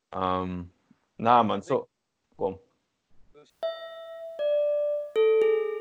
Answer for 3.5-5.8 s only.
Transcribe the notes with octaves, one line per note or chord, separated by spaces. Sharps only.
E5
D5
A4
G#4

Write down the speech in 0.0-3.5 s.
Um, nah, man. So, go on. I was